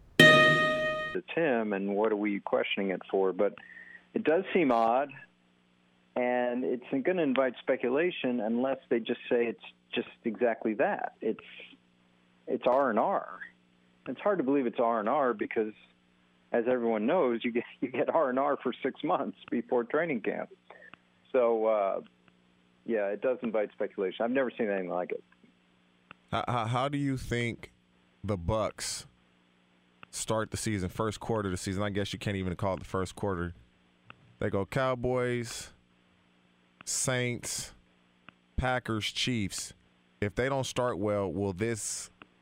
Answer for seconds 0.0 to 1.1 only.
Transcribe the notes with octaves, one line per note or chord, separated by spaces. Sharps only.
D#5